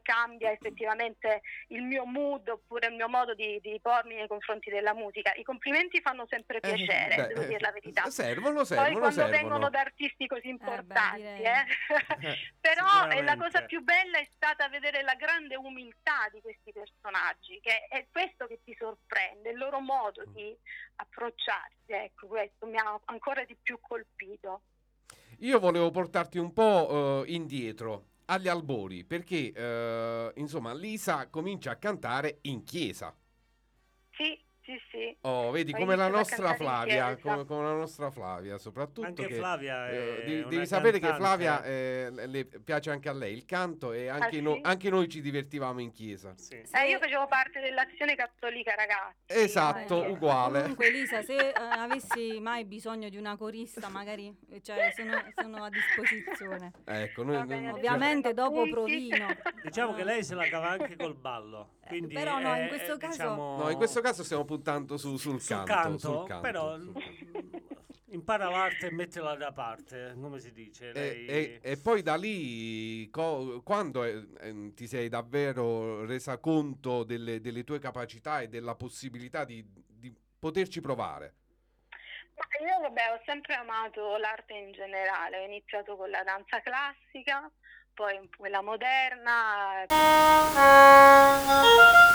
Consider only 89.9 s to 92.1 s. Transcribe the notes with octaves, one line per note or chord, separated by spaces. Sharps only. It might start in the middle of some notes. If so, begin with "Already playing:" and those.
Already playing: D#4
C#4
C#4
A#4
F5
F5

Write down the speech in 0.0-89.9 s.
cambia effettivamente il mio mood oppure il mio modo di, di pormi nei confronti della musica. I complimenti fanno sempre piacere, beh, devo eh, dire la verità. Servono, Poi servono, quando servono. vengono da artisti così importanti, eh. però eh, la sicuramente. cosa più bella è stata vedere la grande umiltà di questi personaggi, che è questo che ti sorprende, il loro modo di approcciarsi, ecco, questo mi ha ancora di più colpito. Io volevo portarti un po' eh, indietro agli albori perché eh, insomma Lisa comincia a cantare in chiesa. Sì, sì, sì. Oh, vedi come la nostra Flavia, chiesa. come, come la nostra Flavia, soprattutto Anche che, Flavia eh, è devi, una devi sapere che cantante. Flavia eh, le- piace anche a lei il canto e anche, Ah, no- sì? anche noi ci divertivamo in chiesa. Sì. Se- Eh, io facevo parte dell'azione cattolica ragazzi. Esatto, Eh, uguale. Comunque Lisa, se eh, avessi mai bisogno di una corista, magari cioè, sono, sono a disposizione. Ecco, noi, bene, Ovviamente dopo provino. Diciamo che lei se la cava anche col ballo. Quindi però no, in questo caso- diciamo, no, in questo caso stiamo puntando su- sul, sul canto, canto, sul canto, però sul canto. impara l'arte e mettila da parte, come si dice. E, Lei... e- e poi da lì, co- quando eh, eh, ti sei davvero resa conto delle, delle tue capacità e della possibilità di, di poterci provare? Ma io vabbè, ho sempre amato l'arte in generale, ho iniziato con la danza classica, poi quella moderna,